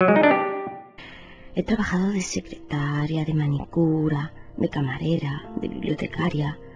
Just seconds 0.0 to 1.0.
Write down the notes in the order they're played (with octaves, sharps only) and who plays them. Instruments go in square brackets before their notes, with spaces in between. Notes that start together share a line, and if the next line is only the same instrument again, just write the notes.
[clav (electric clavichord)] F#3
G#3
D#4
D4
G4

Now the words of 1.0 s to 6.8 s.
He trabajado de secretaria, de manicura, de camarera, de bibliotecaria,